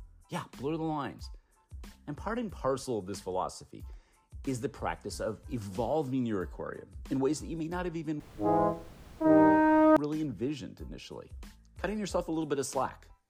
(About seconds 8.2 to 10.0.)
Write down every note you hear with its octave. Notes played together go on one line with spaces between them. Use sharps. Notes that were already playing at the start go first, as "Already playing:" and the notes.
G#2 E3 G#3
G2 D#3 G3 D#4